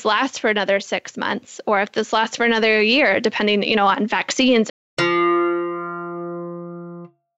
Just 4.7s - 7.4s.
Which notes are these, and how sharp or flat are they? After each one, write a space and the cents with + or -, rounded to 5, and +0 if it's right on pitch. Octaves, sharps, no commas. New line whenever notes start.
F3 -20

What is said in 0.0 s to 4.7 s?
lasts for another six months or if this lasts for another year, depending, you know, on vaccines